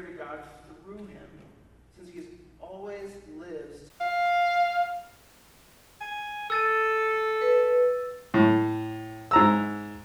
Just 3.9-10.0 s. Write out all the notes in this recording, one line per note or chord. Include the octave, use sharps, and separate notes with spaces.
F5
G#5
A4 E6 A6 D#7
B4
A2
G#2 A#5 E6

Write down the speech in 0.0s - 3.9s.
to God through him, since he always lives